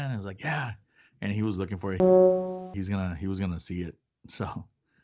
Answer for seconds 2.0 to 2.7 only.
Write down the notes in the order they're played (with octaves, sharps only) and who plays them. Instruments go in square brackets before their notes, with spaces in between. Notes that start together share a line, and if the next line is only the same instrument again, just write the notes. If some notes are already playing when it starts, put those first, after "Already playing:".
Already playing: [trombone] F#3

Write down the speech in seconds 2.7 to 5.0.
He's gonna he was gonna see it. So